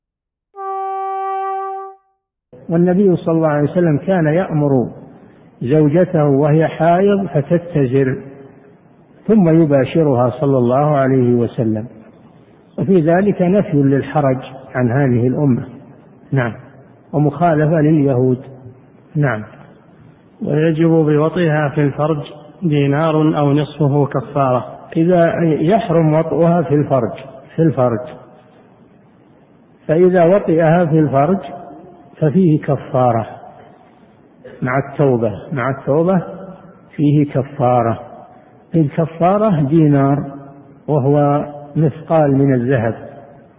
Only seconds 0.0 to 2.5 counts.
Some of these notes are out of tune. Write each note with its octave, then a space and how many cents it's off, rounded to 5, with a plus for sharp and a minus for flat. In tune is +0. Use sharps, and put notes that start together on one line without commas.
G4 -25